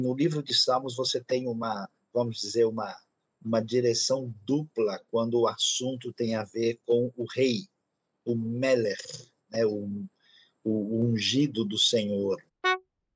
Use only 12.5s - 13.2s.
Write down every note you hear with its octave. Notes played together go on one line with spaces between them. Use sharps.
F#4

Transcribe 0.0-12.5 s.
no livro de Salmos você tem uma, vamos dizer, uma, uma direção dupla quando o assunto tem a ver com o rei, o Meller, né, o, o ungido do Senhor.